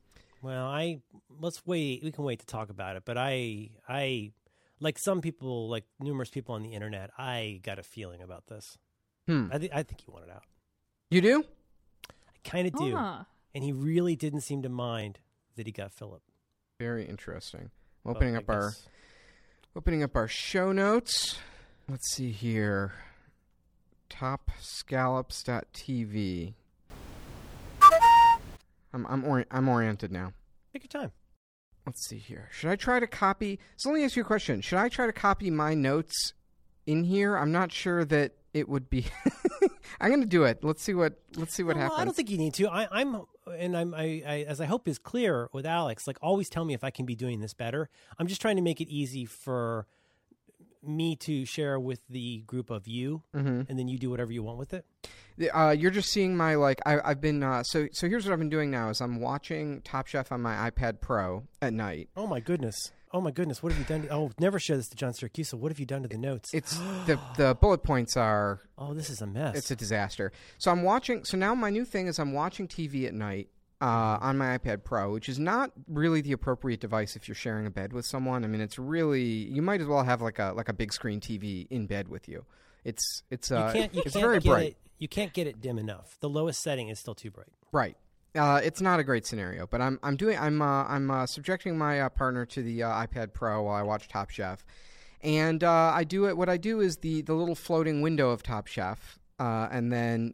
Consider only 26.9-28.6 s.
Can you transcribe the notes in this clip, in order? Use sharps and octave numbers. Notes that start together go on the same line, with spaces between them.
D6
E5
A#5